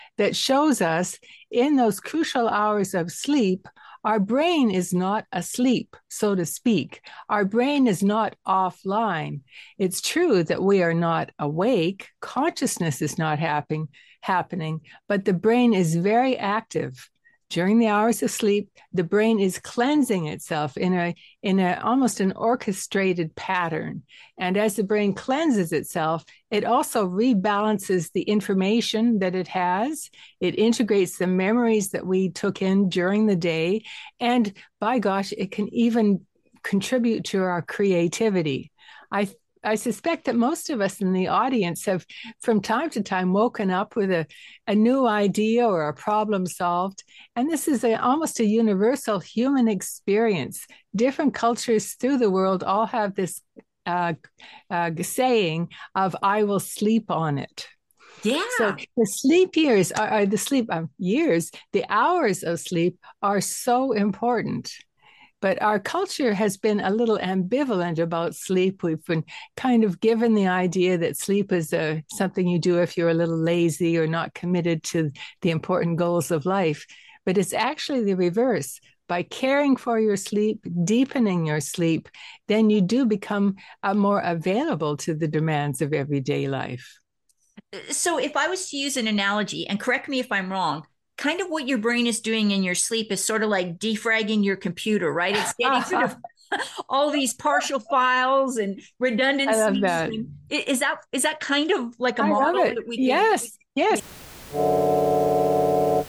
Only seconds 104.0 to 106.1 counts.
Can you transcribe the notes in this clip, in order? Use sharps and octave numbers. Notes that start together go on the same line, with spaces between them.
F#2 D3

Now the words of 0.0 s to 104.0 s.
that shows us in those crucial hours of sleep, our brain is not asleep, so to speak. Our brain is not offline. It's true that we are not awake. Consciousness is not happening, happening, but the brain is very active during the hours of sleep the brain is cleansing itself in a in a almost an orchestrated pattern. And as the brain cleanses itself it also rebalances the information that it has. It integrates the memories that we took in during the day. And by gosh it can even contribute to our creativity. I I suspect that most of us in the audience have, from time to time, woken up with a, a new idea or a problem solved. And this is a, almost a universal human experience. Different cultures through the world all have this uh, uh, saying of, I will sleep on it. Yeah. So the sleep years are, are the sleep um, years, the hours of sleep are so important. But our culture has been a little ambivalent about sleep. We've been kind of given the idea that sleep is a, something you do if you're a little lazy or not committed to the important goals of life. But it's actually the reverse. By caring for your sleep, deepening your sleep, then you do become uh, more available to the demands of everyday life. So, if I was to use an analogy, and correct me if I'm wrong, kind of what your brain is doing in your sleep is sort of like defragging your computer, right? It's getting rid of all these partial files and redundancies. That. Is that is that kind of like a model that we can, Yes, yes.